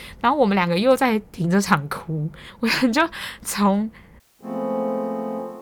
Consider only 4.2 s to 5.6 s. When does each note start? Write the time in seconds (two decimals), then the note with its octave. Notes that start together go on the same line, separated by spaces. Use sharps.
4.41 F3 G#3 A3 B3 C4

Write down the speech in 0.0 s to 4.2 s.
然后我们两个又在停车场哭，我就从